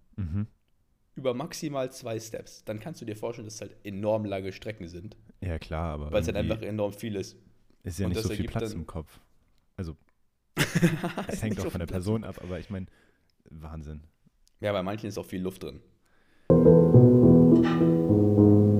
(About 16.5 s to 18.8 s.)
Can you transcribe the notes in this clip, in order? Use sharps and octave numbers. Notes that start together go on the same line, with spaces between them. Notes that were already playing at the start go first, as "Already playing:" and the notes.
Already playing: E2 B2 A#4 C5
E2 A4 B4
B2
E2
E3
E3
G#2
G#2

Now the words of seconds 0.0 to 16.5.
mhm. Über maximal zwei Steps. Dann kannst du dir vorstellen, dass es halt enorm lange Strecken sind, Ja, klar, aber weil es halt einfach enorm viel ist. ist ja und nicht das so viel Platz im Kopf. Also, Es es hängt auch von der Person ab, aber ich meine, Wahnsinn. Ja, bei manchen ist auch viel Luft drin.